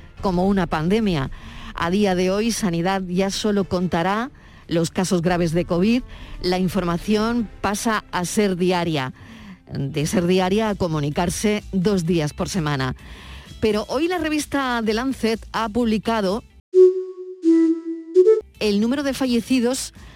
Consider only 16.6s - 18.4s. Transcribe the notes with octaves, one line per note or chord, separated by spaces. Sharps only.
F#4
E4
F#4
A4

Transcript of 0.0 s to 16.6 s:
como una pandemia. A día de hoy, Sanidad ya solo contará los casos graves de COVID. La información pasa a ser diaria, de ser diaria a comunicarse dos días por semana. Pero hoy la revista The Lancet ha publicado